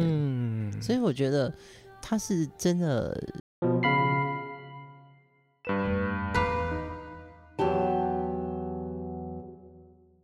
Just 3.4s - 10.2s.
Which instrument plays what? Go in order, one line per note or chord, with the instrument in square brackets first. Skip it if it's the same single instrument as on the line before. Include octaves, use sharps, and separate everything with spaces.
[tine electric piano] B2 F3
C#3 F5 B5 C7
[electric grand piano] G2 B4 E7
[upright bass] F2 A3
[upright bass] E2 E3 [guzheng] B4 F5 [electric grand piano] A#5 D6
[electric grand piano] D#4
[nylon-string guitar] E2 F#3 F#4 G4 A5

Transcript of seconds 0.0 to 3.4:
嗯，所以我觉得。她是真的